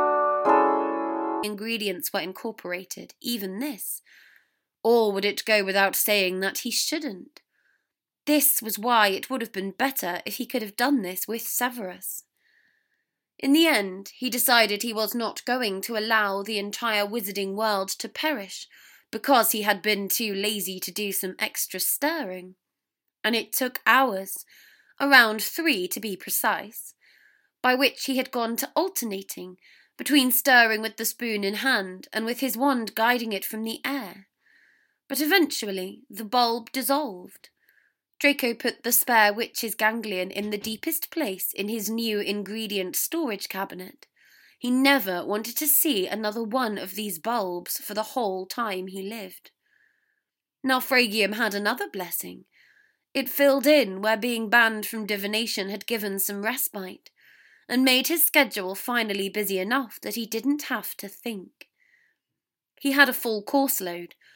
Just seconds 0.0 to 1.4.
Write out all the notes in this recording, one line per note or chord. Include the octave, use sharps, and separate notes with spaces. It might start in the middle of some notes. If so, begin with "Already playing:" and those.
Already playing: A3 D4 F#4
G#3 C#4 E4 A4